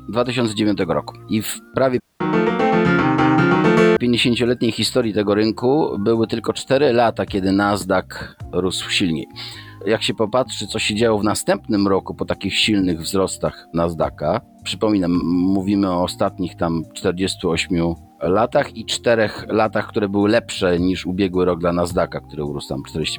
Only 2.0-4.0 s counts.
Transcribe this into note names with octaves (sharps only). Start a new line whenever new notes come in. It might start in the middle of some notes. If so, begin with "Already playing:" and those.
D#3 F#3
F3 A3
F#3 A#3
A3 C4
F3 A3
C#3 F3
C3 D#3
C3 D#3
C#3 F3
D#3 F#3
F3 A3
F3 A3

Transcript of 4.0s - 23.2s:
50-letniej historii tego rynku były tylko 4 lata, kiedy Nasdaq rósł silniej. Jak się popatrzy, co się działo w następnym roku po takich silnych wzrostach Nasdaqa, przypominam, mówimy o ostatnich tam 48 latach i czterech latach, które były lepsze niż ubiegły rok dla Nasdaqa, który urósł tam 40